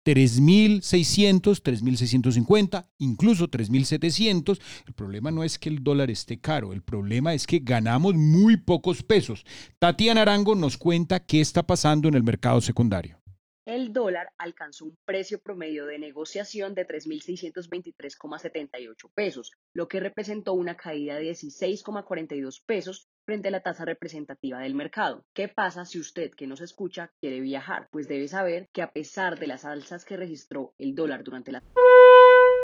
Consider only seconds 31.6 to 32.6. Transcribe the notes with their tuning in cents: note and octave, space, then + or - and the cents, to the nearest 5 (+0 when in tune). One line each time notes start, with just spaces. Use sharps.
B4 +25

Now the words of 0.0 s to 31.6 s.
3.600, 3.650, incluso 3.700. El problema no es que el dólar esté caro, el problema es que ganamos muy pocos pesos. Tatiana Arango nos cuenta qué está pasando en el mercado secundario el dólar alcanzó un precio promedio de negociación de 3.623,78 pesos, lo que representó una caída de 16,42 pesos frente a la tasa representativa del mercado. ¿Qué pasa si usted que nos escucha quiere viajar? Pues debe saber que a pesar de las alzas que registró el dólar durante la